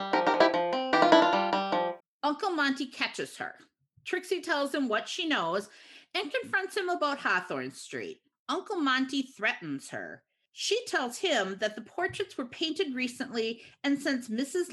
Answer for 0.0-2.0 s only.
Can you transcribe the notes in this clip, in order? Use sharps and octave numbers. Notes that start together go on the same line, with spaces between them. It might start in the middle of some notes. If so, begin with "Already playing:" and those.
Already playing: G3
F3 G4 A#4
G4 A#4
F3
E4 G4
F3
C4
E3 G4
F4
D4 E4
F4
G3
G3
F3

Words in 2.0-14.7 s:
Uncle Monty catches her. Trixie tells him what she knows and confronts him about Hawthorne Street. Uncle Monty threatens her. She tells him that the portraits were painted recently, and since Mrs.